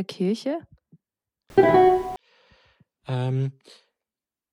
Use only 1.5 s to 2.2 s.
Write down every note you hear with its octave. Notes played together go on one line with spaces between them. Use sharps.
G4
E4
E3
F#4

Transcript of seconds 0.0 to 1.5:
Kirche?